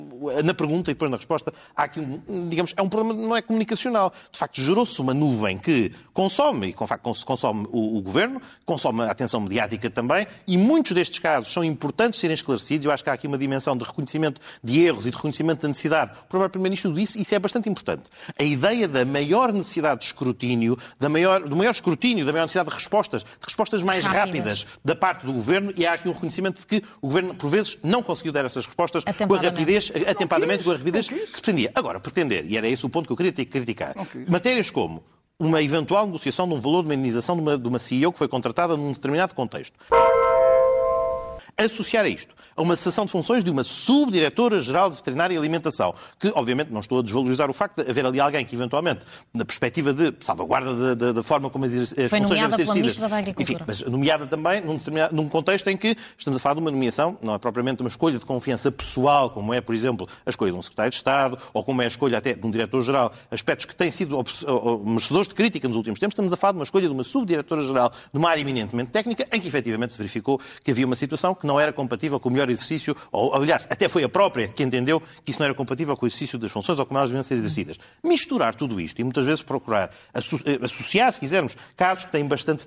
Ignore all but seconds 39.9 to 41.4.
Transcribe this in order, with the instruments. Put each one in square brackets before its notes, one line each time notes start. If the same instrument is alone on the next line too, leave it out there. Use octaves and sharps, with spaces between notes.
[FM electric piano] A#4 C5 E5 C6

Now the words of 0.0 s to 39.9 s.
na pergunta e depois na resposta, há aqui um, digamos, é um problema, não é comunicacional. De facto, gerou-se uma nuvem que consome, e com facto cons- consome o, o governo, consome a atenção mediática também, e muitos destes casos são importantes serem esclarecidos. Eu acho que há aqui uma dimensão de reconhecimento de erros e de reconhecimento da necessidade. O próprio Primeiro-Ministro disse, isso é bastante importante. A ideia da maior necessidade de escrutínio, da maior, do maior escrutínio, da maior necessidade de respostas, de respostas mais Rápidas. rápidas da parte do governo, e há aqui um reconhecimento de que o governo, por vezes, não conseguiu dar essas respostas com a rapidez, atempadamente, com a rapidez que se pretendia. Agora, pretender, e era esse o ponto que eu queria ter que criticar, matérias como uma eventual negociação de um valor de uma indenização de uma, de uma CEO que foi contratada num determinado contexto.